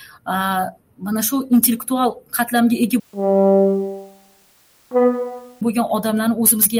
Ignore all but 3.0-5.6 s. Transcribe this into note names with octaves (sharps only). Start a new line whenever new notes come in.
G3
B3